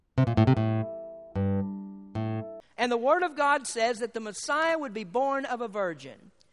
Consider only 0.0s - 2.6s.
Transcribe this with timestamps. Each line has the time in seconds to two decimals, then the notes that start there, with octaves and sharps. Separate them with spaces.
0.18 C3
0.27 A#2
0.37 A2
0.47 C3
0.57 A2
1.35 G2
2.15 A2